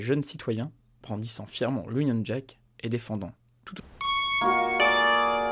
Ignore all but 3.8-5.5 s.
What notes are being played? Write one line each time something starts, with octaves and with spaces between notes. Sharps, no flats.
C#6
A#3 F4 F#4
G#4 D5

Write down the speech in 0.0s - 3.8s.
jeunes citoyens brandissant fièrement l'Union Jack et défendant tout